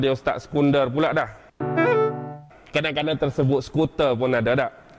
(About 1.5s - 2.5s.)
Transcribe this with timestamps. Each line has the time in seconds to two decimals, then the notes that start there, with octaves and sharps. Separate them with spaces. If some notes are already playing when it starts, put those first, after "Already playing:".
1.60 B2 D3
1.77 E4
1.85 B4
1.93 A4